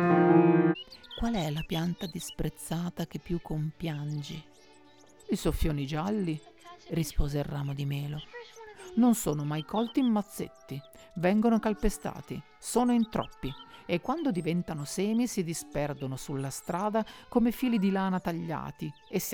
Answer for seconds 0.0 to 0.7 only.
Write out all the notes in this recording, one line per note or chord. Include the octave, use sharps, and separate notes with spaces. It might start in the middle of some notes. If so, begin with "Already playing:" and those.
Already playing: F3
D#3
E3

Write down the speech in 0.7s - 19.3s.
Qual è la pianta disprezzata che più compiangi? I soffioni gialli, rispose il ramo di melo. Non sono mai colti in mazzetti, vengono calpestati, sono in troppi e quando diventano semi si disperdono sulla strada come fili di lana tagliati e si